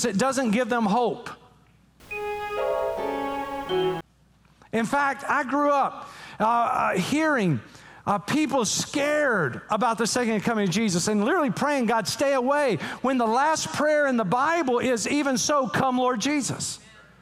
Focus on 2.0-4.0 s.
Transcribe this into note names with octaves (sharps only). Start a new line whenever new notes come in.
G#4 D#7
A#4 C5 D5 E5 A#5 C#6
C#4 G4 A4
E3 F#4 G#5 G7